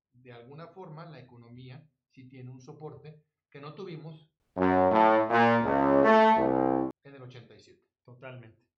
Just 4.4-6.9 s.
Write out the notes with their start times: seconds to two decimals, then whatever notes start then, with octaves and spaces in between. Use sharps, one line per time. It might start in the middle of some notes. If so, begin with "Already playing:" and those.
4.57 F#2
4.91 A2
5.30 A#2
5.63 C#2
6.04 A3
6.36 C2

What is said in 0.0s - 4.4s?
de alguna forma la economía sí tiene un soporte que no tuvimos